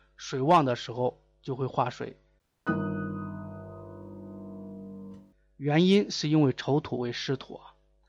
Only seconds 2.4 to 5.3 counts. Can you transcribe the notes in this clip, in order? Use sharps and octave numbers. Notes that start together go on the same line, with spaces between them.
G1 D#3 D#6 F#6